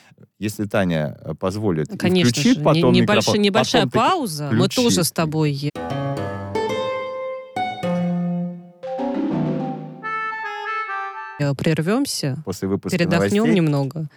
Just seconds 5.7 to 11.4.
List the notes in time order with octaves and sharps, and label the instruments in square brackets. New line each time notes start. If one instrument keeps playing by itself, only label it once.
[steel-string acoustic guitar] E2
C#3
G2
A4
C5
F#5
F3
[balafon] C5 G5
B3 C#4 G4 C#5 G#5 A#5
G3 G#3 C#4 D#4 E4 F#4
D#3 F#3 B3 F4 E5 A5
C4 F#4 C5
G5
[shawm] A4
A5
G#4
A4
G4
A5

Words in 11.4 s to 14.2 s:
прервемся. После выпуска Передохнем немного.